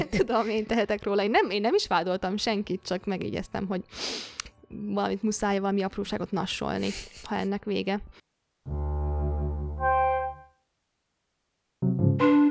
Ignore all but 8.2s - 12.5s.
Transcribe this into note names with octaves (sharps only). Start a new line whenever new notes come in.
D2
C5 G5
C3 F#3
G#2 C#3 F3
D4 B4 C6